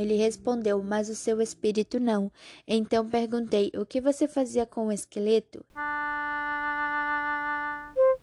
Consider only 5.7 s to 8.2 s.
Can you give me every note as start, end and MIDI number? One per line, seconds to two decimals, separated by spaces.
5.77 7.92 62
7.97 8.11 72